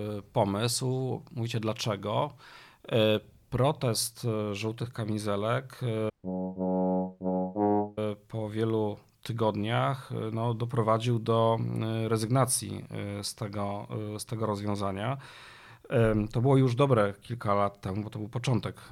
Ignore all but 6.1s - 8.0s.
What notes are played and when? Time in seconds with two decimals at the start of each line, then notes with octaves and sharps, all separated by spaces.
6.23 F#2
6.56 F#2
7.21 F#2
7.55 G#2